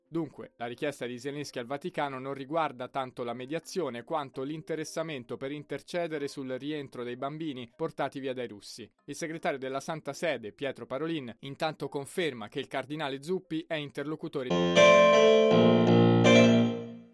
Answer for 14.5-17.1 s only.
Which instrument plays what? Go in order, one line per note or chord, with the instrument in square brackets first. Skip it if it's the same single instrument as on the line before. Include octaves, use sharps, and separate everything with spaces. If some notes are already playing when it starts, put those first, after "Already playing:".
Already playing: [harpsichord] F2
A3 C5 D5
A3
A#1
A#1
A#1 C5 D5
E5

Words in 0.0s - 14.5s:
Dunque, la richiesta di Zelensky al Vaticano non riguarda tanto la mediazione quanto l'interessamento per intercedere sul rientro dei bambini portati via dai russi. Il segretario della Santa Sede, Pietro Parolin, intanto conferma che il cardinale Zuppi è interlocutore